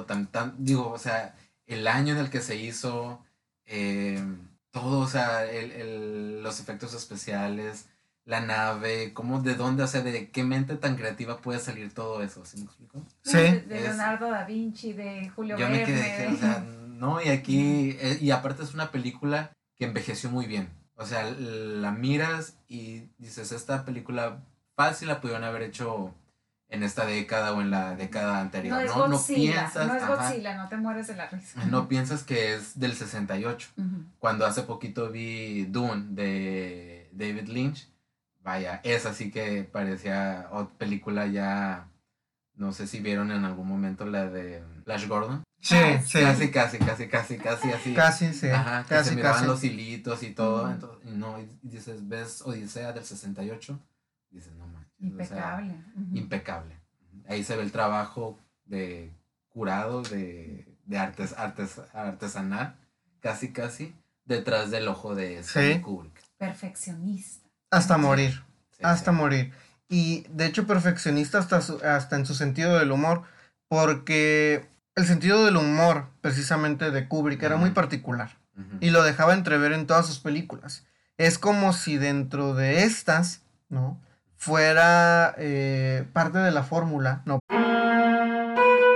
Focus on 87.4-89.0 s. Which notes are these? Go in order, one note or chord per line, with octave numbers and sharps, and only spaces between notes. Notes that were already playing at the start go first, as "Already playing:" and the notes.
A#3
B4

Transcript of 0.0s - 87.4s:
Tan, tan, digo, o sea, el año en el que se hizo. eh, todo, o sea, el- el- los efectos especiales, la nave, cómo, de dónde, o sea, de qué mente tan creativa puede salir todo eso, ¿sí me explico? Sí. De, de Es- Leonardo da Vinci, de Julio Yo me Verne. quedé, dije, o sea, no, y aquí, eh, y aparte es una película que envejeció muy bien. O sea, la miras y dices, esta película fácil la pudieron haber hecho en esta década o en la década anterior. no es no, no Godzilla, piensas, no es ajá, Godzilla, no te mueres de la risa. no piensas que es del 68. Ujú. Cuando hace poquito vi Dune de David Lynch, vaya, esa sí que parecía otra película ya, no sé si vieron en algún momento la de Flash Gordon. Sí, Ah, sí. Casi, casi, casi, casi, casi así. Casi, sí. Ajá, que casi, se miraban casi. los hilitos y todo. Entonces, y no, y dices, ves Odisea del 68, dices, no manches. o sea, Impecable. Impecable. Ahí se ve el trabajo de curado, de, de artes, artes, artesanal, casi, casi, detrás del ojo de Stanley Sí. Kubrick. Perfeccionista. Hasta morir. Sí, hasta sí. morir. Y de hecho perfeccionista hasta, su- hasta en su sentido del humor, porque el sentido del humor precisamente de Kubrick era muy particular y lo dejaba entrever en todas sus películas. Es como si dentro de estas, ¿no? Fuera eh, parte de la fórmula, ¿no?